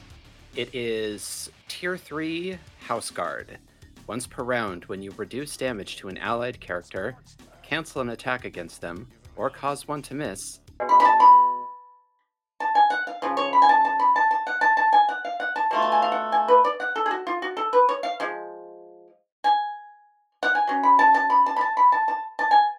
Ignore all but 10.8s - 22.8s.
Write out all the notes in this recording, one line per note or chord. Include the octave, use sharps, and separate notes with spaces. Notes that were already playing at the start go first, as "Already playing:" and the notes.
Already playing: B2 G#3
B5
B5
A5
B5
A5
G#5
F#5
F5
C#3 F3
C#5
B5
G#5
A5
A5
B5
A5
A5
F#5
A5
A5
G#5
F#5
F5
F#5
A5
B2 A3 F4 A5
A5
G#5
F5
F#5
G#5
B4
D5
F#5
A4
G#4
F#4
F4
F#4
A4
B4
C#5
F5
F3 G#3
G#5
F#5
G#5
F#3 C#4
B5
A5
A5
B5
A5
B5
A5
B5
A5
A5
A5
G#5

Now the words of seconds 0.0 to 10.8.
It is Tier 3 House Guard. Once per round, when you reduce damage to an allied character, cancel an attack against them, or cause one to miss,